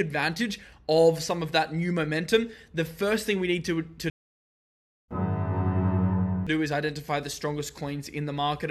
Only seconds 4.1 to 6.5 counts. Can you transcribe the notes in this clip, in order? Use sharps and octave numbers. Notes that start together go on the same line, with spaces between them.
G#1 F#2